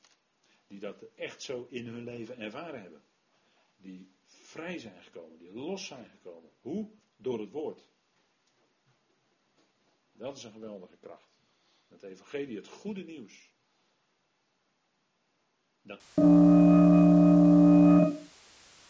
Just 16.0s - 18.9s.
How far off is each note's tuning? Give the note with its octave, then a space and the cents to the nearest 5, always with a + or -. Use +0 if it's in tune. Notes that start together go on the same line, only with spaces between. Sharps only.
F3 +0 D4 +0 D#5 +5